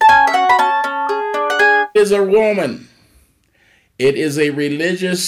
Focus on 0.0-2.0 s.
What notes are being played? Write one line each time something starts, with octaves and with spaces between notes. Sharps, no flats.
A5
C#4 G#5
E5
F#4 F#5
B5
C#4 A5
C#4
G#4
D4
F#5
G#4 G#5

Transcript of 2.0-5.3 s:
is a woman. It is a religious